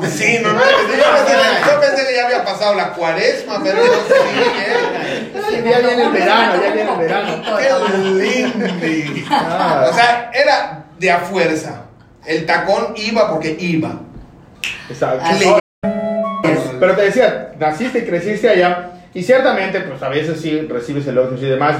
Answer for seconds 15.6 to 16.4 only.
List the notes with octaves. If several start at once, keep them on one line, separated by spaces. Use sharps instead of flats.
G3 G#3 E5
C#6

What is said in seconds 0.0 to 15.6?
Sí, no, no. Yo pensé que ya había pasado la cuaresma, pero no sé bien. Ya viene el verano, ya viene el verano. Qué lindo. O sea, era de a fuerza. El tacón iba porque iba. Exacto.